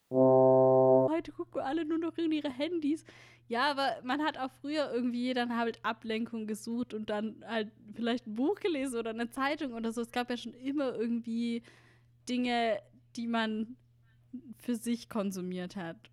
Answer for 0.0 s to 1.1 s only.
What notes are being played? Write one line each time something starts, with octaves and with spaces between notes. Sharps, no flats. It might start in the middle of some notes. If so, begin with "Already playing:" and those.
C3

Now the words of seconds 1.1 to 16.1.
heute gucken alle nur noch in ihre Handys. Ja, aber man hat auch früher irgendwie dann halt Ablenkung gesucht und dann halt vielleicht ein Buch gelesen oder eine Zeitung oder so. Es gab ja schon immer irgendwie Dinge, die man für sich konsumiert hat.